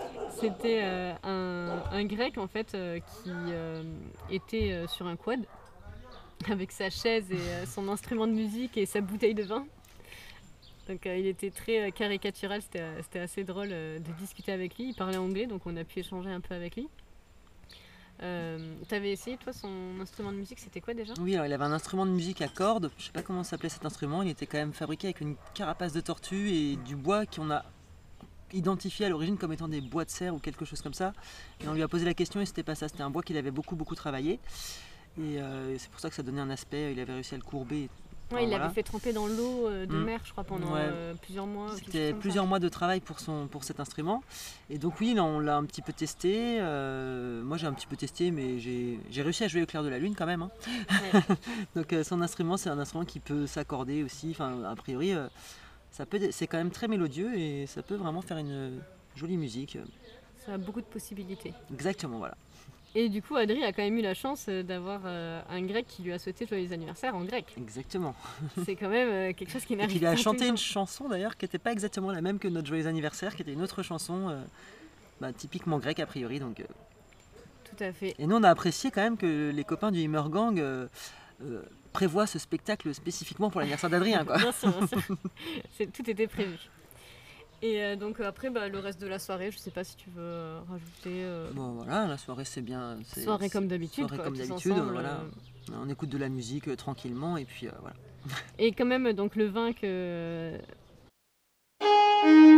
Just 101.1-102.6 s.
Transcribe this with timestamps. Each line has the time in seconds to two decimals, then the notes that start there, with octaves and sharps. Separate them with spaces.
101.81 G#4
102.25 D#4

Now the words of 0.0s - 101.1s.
C'était euh, un, grec en fait euh, qui euh, était sur un quad avec sa chaise et son instrument de musique et sa bouteille de vin. Donc il était très caricatural, c'était assez drôle de discuter avec lui. Il parlait anglais, donc on a pu échanger un peu avec lui. Euh, T'avais essayé toi son instrument de musique, c'était quoi déjà? Oui, alors il avait un instrument de musique à cordes. Je sais pas comment s'appelait cet instrument. Il était quand même fabriqué avec une carapace de tortue et du bois qu'on a identifié à l'origine comme étant des bois de serre ou quelque chose comme ça. Et on lui a posé la question et c'était pas ça. C'était un bois qu'il avait beaucoup beaucoup travaillé. Et euh, c'est pour ça que ça donnait un aspect. Il avait réussi à le courber. Ouais, il voilà. l'avait fait tremper dans l'eau euh, de Mm. mer, je crois, pendant Ouais. euh, plusieurs mois. C'était plusieurs mois de travail pour, son, pour cet instrument. Et donc oui, là, on l'a un petit peu testé. Euh, moi j'ai un petit peu testé, mais j'ai réussi à jouer au clair de la lune quand même. hein. Ouais. Donc son instrument, c'est un instrument qui peut s'accorder aussi. Enfin, a priori, ça peut, c'est quand même très mélodieux et ça peut vraiment faire une jolie musique. Ça a beaucoup de possibilités. Exactement, voilà. Et du coup, Adri a quand même eu la chance euh, d'avoir euh, un grec qui lui a souhaité joyeux anniversaire en grec. Exactement. C'est quand même euh, quelque chose qui n'arrive pas a tous chanté une chanson d'ailleurs qui n'était pas exactement la même que notre joyeux anniversaire, qui était une autre chanson euh, bah, typiquement grecque a priori. Donc, Tout à fait. Et nous, on a apprécié quand même que les copains du Hummer Gang prévoient ce spectacle spécifiquement pour l'anniversaire d'Adrien. Bien sûr, bien sûr. Tout était prévu. Et euh, donc après, bah, le reste de la soirée, je sais pas si tu veux euh, rajouter. euh, Bon, voilà, la soirée, c'est bien. soirée comme d'habitude. soirée quoi, comme d'habitude, voilà. euh. On écoute de la musique euh, tranquillement et puis euh, voilà. Et quand même, donc le vin que euh,